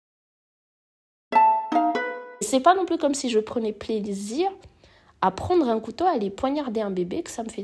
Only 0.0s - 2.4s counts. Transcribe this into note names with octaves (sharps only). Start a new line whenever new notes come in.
E5 A5
D#4 F5
B4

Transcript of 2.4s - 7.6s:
c'est pas non plus comme si je prenais plaisir à prendre un couteau, à aller poignarder un bébé, que ça me fait